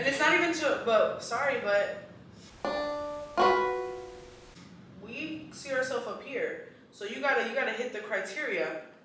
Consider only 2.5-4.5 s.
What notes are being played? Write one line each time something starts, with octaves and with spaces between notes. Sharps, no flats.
D4
F4 F#4 B4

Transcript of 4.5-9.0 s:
we see ourselves up here. So you gotta, you gotta hit the criteria